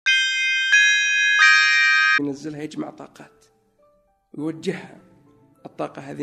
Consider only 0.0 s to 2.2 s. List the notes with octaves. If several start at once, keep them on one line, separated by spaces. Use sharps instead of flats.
G6 C7 D#7 G7
G#6 D#7 G7
D#6 G6 A#6 D7